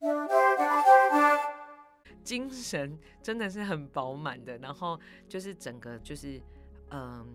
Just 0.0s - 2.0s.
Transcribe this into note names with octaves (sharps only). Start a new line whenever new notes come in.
D4 E5
G4 C5 E5
D4 F#5
B5
A5
G4 C5 G5
D4 A5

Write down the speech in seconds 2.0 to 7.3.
精神真的是很饱满的，然后就是整个就是嗯。